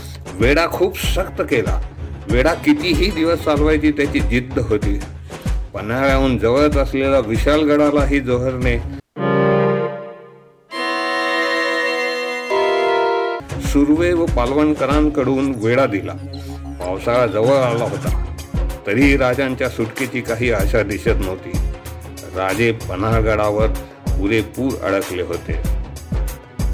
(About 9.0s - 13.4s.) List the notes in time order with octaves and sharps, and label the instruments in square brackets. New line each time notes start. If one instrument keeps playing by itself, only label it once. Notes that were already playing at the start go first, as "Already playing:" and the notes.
[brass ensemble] C#3 G3 [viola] F3 A#4
[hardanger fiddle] B3 C6 [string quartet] E4 C#5 A#6
[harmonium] F4 A#4 [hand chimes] G4 D#5 B5 [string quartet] E5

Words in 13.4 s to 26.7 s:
सुर्वे व पालवणकरांकडून वेढा दिला. पावसाळा जवळ आला होता. तरीही राजांच्या सुटकेची काही आशा दिसत नव्हती. राजे पन्हाळगडावर पुरेपूर अडकले होते.